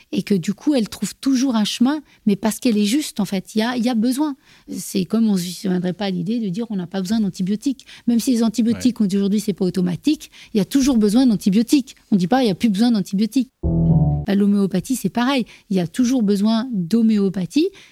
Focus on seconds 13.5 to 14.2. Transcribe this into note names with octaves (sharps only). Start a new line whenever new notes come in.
E1
D2 D3